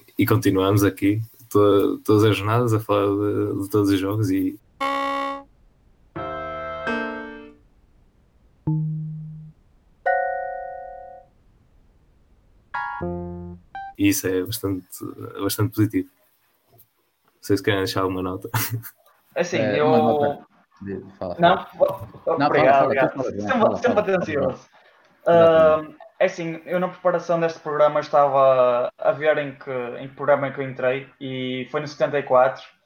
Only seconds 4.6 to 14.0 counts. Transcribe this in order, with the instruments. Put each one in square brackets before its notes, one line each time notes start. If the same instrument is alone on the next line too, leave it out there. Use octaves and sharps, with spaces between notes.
[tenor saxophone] C#4
[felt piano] D#2 [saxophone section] C5 E5
[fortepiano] A#3 [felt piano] D4 A4 [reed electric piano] G6
[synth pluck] D#3
[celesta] C5 C#5 F5 F#5 F#6 A#6
[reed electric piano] G#5 A#5 B5 C#6 F6 G#6
F2 F3
G5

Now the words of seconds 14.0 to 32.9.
e, isso é bastante, bastante positivo. Vocês querem deixar alguma nota? Assim, é, eu. Fala, fala. Não, não, obrigado, obrigado. Sempre, atencioso. Uh, é assim, eu na preparação deste programa estava a ver em que, em que programa que eu entrei e foi no 74,